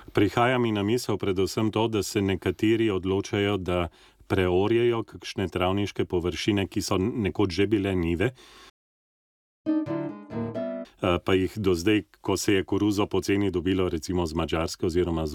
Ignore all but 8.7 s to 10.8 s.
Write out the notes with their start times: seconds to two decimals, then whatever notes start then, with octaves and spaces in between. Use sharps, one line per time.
9.66 D4 D#4
9.86 D3 F#3 D4 E4 F4
10.09 G#3
10.30 D#2 A2 D3 F#3 A#3
10.54 G3 B3 C4 F4 E5